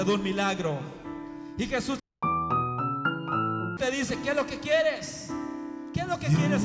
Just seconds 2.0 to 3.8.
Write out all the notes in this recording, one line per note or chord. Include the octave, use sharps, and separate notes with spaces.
E2 D6
B2 D#6
C#3 E6
E3 F6
D#6
A2 E6
F3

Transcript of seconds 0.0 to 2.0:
da un milagro. Y Jesús